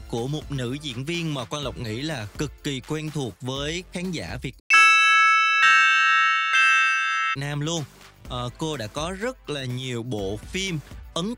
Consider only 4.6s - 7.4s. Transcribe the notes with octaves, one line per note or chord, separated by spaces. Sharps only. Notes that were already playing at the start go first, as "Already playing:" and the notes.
E6 G#6 C#7 E7
E6 G6 A#6 F7
G6 C7 E7 G7